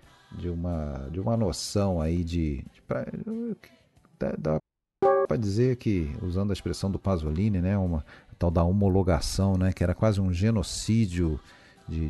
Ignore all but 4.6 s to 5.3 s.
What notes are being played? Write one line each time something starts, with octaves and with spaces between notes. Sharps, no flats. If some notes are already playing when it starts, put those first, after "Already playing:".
G4 C#5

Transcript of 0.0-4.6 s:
de uma, de uma noção aí de, de pra, dá